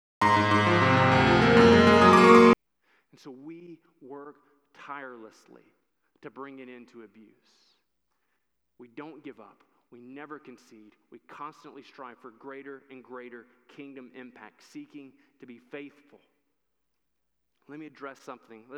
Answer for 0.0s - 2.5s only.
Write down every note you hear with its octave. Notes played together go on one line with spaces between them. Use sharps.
G#2 A#5 C6
G#2
G#2
F3
C3
C3
D2
F3
A#3
F#2
G#3
G#3
F#3 D#6
A#3 D6
C#6
C6 D6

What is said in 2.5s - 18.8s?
And so we work tirelessly to bring it into abuse. We don't give up. We never concede. We constantly strive for greater and greater kingdom impact, seeking to be faithful let me address something.